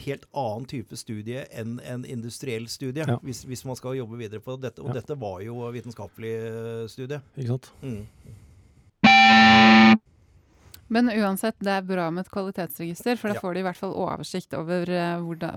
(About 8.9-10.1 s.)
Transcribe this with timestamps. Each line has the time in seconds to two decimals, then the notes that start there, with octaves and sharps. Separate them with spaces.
9.04 A3 G5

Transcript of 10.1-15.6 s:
Men uansett, det er bra med et kvalitetsregister, for da Ja. får de i hvert fall oversikt over eh, hvordan,